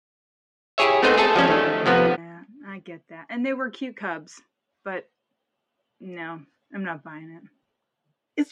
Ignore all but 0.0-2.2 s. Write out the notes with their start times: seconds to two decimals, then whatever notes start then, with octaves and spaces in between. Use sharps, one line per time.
0.78 E4 G4 G#4 C#5 E5
1.02 A3 B3 C4 D#4 G#4 C5
1.18 G#4 A4 E5 A5
1.36 F3 G3 C#4
1.48 D#3 A3
1.86 C3 F3 B3